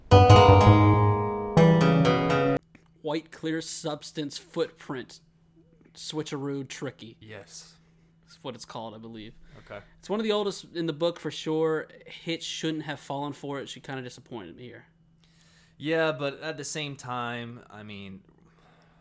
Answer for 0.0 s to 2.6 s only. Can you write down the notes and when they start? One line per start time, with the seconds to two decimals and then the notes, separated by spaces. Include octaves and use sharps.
0.11 G2 B3
0.30 G#2 G#3
0.36 A#3
0.48 G2
0.61 G#3
0.67 G#2
1.57 E3 G3
1.81 C#3
2.05 B2
2.30 C#3